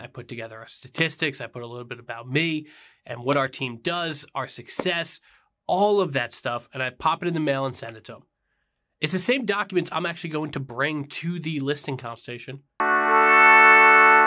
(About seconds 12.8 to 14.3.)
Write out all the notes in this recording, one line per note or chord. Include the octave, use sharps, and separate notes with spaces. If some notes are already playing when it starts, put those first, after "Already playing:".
Already playing: A3 D4 F#4
A4